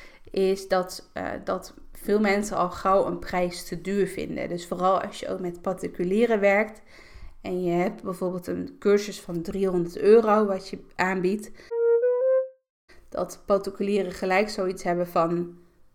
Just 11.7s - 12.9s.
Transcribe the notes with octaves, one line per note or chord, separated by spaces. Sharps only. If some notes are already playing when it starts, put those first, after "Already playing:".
Already playing: A#4
B4
C5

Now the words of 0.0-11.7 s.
is dat, uh, dat veel mensen al gauw een prijs te duur vinden. Dus vooral als je ook met particulieren werkt en je hebt bijvoorbeeld een cursus van 300 euro wat je aanbiedt,